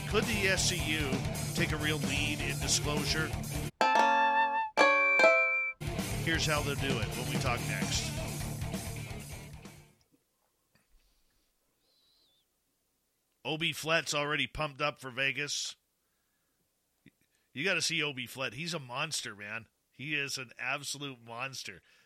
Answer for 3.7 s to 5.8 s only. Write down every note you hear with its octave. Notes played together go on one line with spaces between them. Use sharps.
C4 A5
A#3 C#4
D4 G4 C#5 D7
C5 E5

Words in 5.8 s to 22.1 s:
Here's how they'll do it when we talk next. Obi Flett's already pumped up for Vegas. You got to see Obi Flett. He's a monster, man. He is an absolute monster.